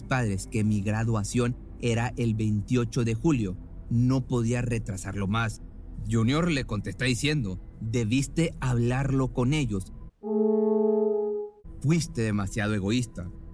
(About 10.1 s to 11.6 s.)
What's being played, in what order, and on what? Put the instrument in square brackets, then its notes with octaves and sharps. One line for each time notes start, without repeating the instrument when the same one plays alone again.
[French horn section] A3 [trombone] G#4